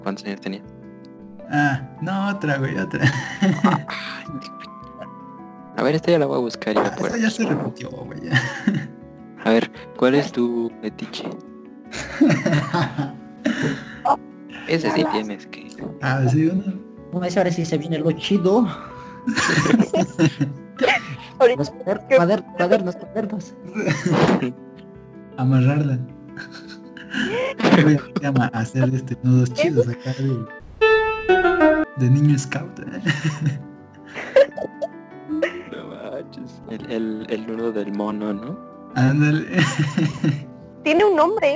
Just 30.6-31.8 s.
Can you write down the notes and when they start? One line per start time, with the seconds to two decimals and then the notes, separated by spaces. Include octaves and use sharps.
30.82 A4
31.29 F#4
31.44 F4
31.61 D#4